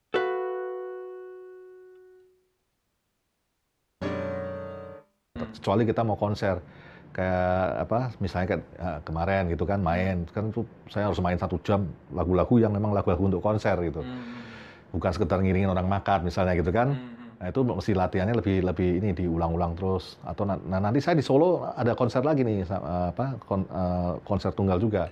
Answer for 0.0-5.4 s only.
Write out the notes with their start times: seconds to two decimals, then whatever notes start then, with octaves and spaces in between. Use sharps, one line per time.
0.14 F#4 A4 B4 F5
4.02 F#2 B2 D3 D#3 G3 G#3 D4 C#5